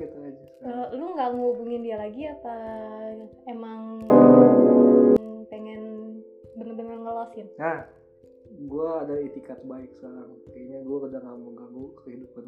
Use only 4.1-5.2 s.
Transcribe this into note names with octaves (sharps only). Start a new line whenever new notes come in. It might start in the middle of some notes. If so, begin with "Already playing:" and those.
Already playing: C3 D#3 G#3 B3 D4
C#2 B2 G#3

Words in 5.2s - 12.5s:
pengen bener-bener ngelosin Nah, gue ada itikat baik sekarang. Kayaknya gue udah gak mau ganggu kehidupan